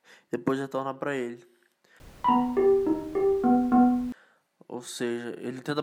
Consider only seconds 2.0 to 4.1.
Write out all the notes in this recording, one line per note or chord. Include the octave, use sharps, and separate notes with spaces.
B5
B3 A#5
G4
D#4
G4
B3
B3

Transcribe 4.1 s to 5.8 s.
Ou seja, ele tenta